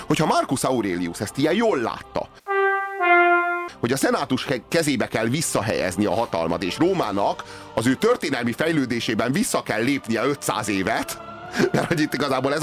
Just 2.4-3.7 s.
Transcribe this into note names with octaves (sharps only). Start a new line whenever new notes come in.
G4
F4